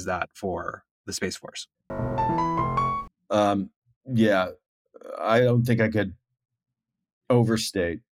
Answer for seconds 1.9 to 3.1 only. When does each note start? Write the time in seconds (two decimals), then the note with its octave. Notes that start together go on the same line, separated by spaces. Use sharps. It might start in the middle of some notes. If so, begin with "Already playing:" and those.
Already playing: G1
1.98 E1
2.18 A5
2.29 E3
2.38 B5
2.57 F1 C6
2.77 C#6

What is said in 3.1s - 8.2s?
Um, yeah, I don't think I could overstate